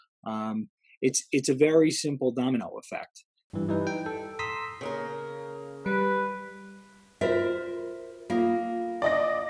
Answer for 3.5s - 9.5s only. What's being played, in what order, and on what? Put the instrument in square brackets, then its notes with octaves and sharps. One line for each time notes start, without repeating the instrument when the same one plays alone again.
[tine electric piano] G2 E3 G3
E3 G3 D#4 B4
G5
A4
A#5 C6 D#6 E6 B6
[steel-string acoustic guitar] C#3 A#3 A#4
[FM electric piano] G3 [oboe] B4
[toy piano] F4 F#4 D#5 [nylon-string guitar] A#4 C5 E5
[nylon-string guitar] A#3 [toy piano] F4 A4
[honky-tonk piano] D5 D#5 A#6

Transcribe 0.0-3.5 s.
Um, it's it's a very simple domino effect.